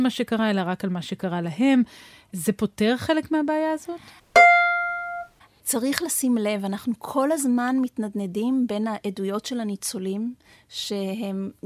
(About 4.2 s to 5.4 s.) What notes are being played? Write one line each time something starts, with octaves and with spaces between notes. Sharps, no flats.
F5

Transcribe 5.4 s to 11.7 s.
צריך לשים לב, אנחנו כל הזמן מתנדנדים בין העדויות של הניצולים, שהם